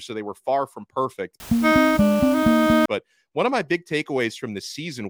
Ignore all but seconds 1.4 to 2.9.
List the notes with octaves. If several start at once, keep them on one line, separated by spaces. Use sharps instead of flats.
A#3
D#4
C4
G#3 D4
C4
D#4
A#3
A#3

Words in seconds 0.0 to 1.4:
so they were far from perfect.